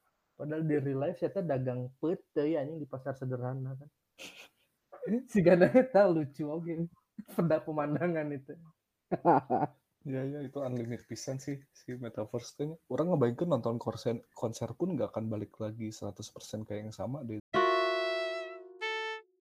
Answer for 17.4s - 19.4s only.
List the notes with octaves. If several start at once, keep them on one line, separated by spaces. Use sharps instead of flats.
F4 F#4 A#4 E5
A4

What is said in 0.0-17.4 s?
padahal di real life saya dagang pet ya anjing di pasar sederhana kan si gana lucu oke peda pemandangan itu Ya ya itu unlimited pisan sih si metaverse kayaknya. Orang ngebayangkan nonton konser konser pun nggak akan balik lagi 100% kayak yang sama di